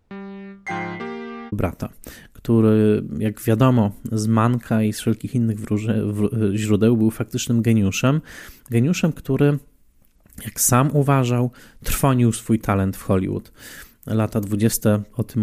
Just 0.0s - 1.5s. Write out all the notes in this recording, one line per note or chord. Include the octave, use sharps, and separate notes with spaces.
G3
G#2 F3 F4 G5 B6 C7
A#3 G4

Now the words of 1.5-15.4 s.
brata, który, jak wiadomo, z Manka i z wszelkich innych źródeł był faktycznym geniuszem. Geniuszem, który, jak sam uważał, trwonił swój talent w Hollywood lata 20, o tym